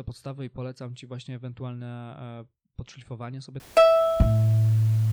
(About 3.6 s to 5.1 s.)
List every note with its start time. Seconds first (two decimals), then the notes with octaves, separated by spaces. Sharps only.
3.77 E5
4.20 A2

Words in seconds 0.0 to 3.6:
podstawy i polecam Ci właśnie ewentualne e, podszlifowanie sobie